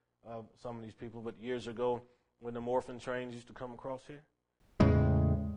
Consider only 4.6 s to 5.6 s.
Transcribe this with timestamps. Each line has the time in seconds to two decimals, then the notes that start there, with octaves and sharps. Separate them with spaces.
4.80 E2 A2 C#3 G#3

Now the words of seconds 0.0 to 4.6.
uh, some of these people, but years ago when the orphan trains used to come across here,